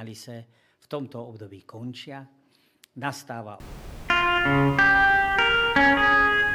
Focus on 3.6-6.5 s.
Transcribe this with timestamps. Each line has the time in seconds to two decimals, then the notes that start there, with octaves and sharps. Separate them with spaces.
4.10 F4
4.45 C#3
4.79 G4
5.39 A#4
5.76 C#4
5.97 G#4